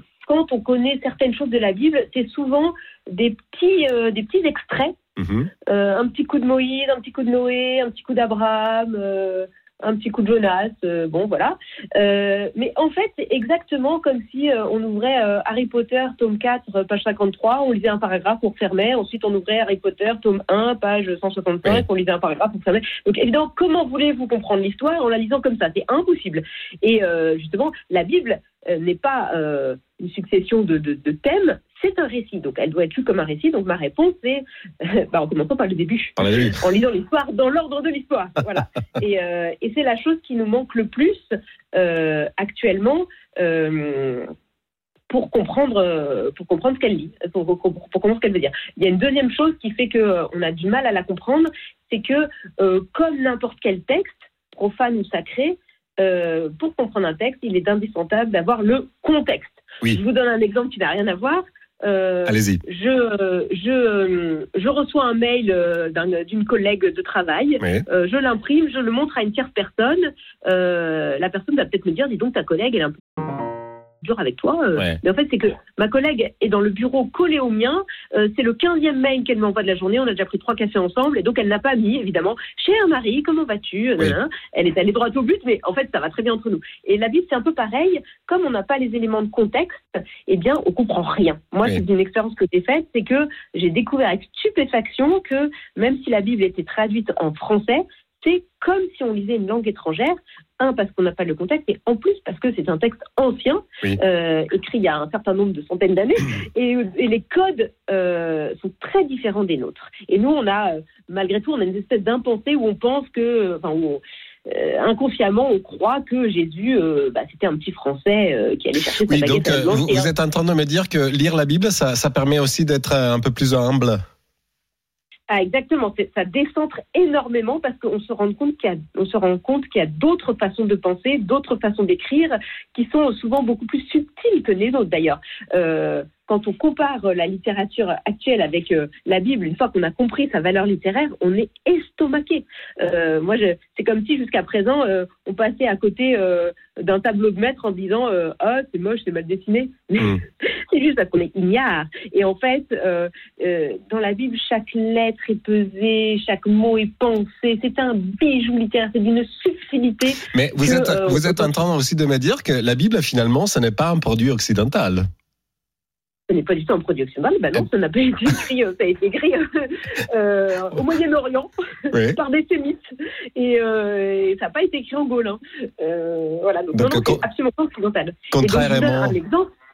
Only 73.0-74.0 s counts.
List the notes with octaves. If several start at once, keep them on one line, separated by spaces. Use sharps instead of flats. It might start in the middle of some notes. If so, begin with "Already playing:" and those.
D#3
C#3
A#2